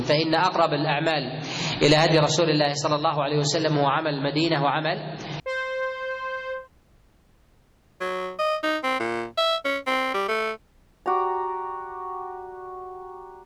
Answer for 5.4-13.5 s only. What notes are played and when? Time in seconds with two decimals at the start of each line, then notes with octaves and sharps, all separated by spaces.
5.46 C5
8.01 F#3
8.39 D#5
8.63 D#4
8.83 C4
8.99 A#2
9.37 E5
9.65 C#4
9.87 C4
10.14 G3
10.28 A3
11.06 F#4 G4 D5 A#5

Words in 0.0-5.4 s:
فإن أقرب الأعمال إلى هدي رسول الله صلى الله عليه وسلم هو عمل المدينة وعمل